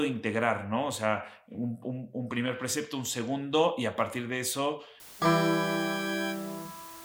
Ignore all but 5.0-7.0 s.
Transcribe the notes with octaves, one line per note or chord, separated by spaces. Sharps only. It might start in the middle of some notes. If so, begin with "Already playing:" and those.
E3 G3 E4 G5 D6 G#6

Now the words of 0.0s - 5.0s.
integrar, ¿no? O sea, un, un primer precepto, un segundo, y a partir de eso,